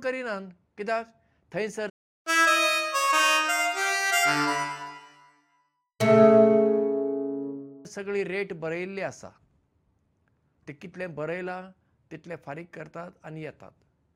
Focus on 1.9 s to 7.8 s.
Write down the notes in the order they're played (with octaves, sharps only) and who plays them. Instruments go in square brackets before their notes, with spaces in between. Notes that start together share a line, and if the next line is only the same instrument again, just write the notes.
[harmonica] E4
D#5
C#5
D#4
F5
G4
F5
D3
B5
[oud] C#3 A3